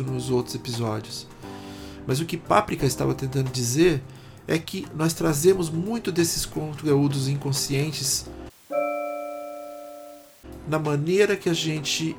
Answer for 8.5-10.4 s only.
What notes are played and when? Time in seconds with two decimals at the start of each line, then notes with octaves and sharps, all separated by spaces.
8.70 D4 C#5 D5 F5 E6 D7